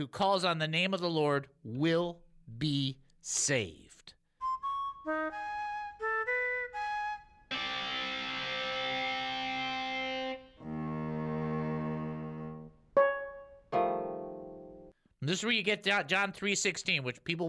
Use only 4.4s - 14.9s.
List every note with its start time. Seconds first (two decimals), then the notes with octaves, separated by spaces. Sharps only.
4.41 C6
4.63 C#6
5.06 D#4
5.31 G#5
6.00 A4
6.26 B4
6.73 G#5
7.51 C4 D5
10.61 D#2 D#3
12.97 C#5
13.72 D#3 F3 G3 A3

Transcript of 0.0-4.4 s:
who calls on the name of the Lord will be saved.